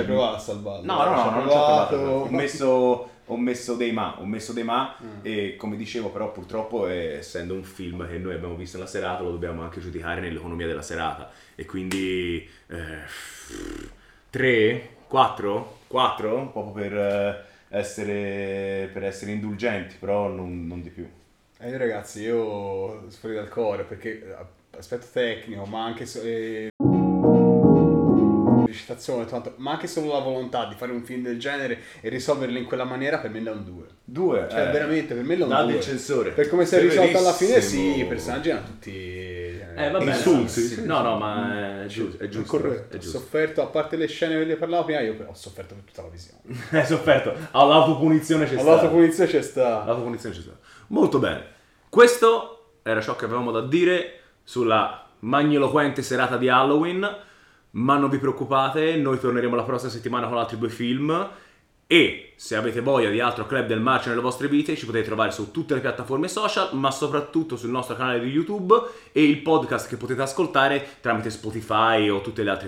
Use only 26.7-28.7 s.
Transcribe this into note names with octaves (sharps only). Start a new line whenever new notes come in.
D#2 D#3 F#3 C#4
B2 F#3 A#3 D#4 A#4
E2 D#3 A#3 C#4 G#4
G#2 E3 G#3 C#4 F#4
B2 A#3 D#4 A#4